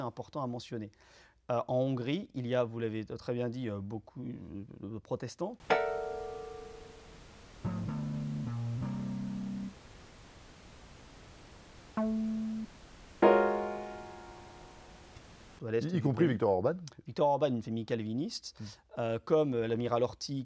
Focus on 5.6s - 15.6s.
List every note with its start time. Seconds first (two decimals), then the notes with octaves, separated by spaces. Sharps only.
5.70 A4 A#4 D5 E5 F#5
7.64 G#2 F3 A3
7.88 D3 A3 B3
8.46 A#2
8.81 C3 G3 A3 A#3
11.97 A3
13.22 G#3 F4 F#4 A#4 C#5 D#5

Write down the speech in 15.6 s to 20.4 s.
à l'est Y, compris pays. Viktor Orban. Victor Orban, une famille calviniste, Mm. euh, comme l'amiral Horthy,